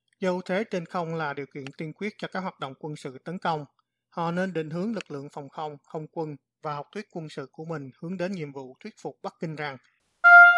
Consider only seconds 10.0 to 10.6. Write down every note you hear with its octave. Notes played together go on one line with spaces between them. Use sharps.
F5